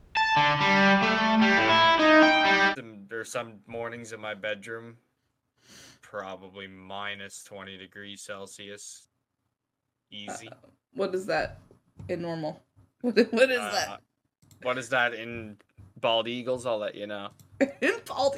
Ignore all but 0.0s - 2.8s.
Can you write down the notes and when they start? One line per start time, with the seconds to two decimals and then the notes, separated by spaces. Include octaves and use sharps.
0.17 A5
0.36 D3
0.61 G3
1.02 A3
1.42 G3
1.57 A2
1.69 E4
1.99 D#4
2.22 G5
2.45 G3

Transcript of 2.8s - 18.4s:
and or some mornings in my bedroom, probably minus 20 degrees Celsius. Easy. Uh, what is that in normal? What, what is Uh, what is that in bald eagles? I'll let you know. in bald